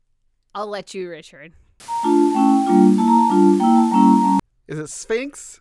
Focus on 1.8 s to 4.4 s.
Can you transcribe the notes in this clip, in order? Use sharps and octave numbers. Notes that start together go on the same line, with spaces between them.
A#5
A3 D4 F4 A5
A5
A3 C#4 E4 G5
G3 A#3 D4 F4
A#3 E4 A5
A#5
A5
G3 D4 F4
A#3 E4 G5
A5
G3 A#3 C#4 E4 A#5
A#5
G3 C#4 A5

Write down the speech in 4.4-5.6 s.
Is it Sphinx?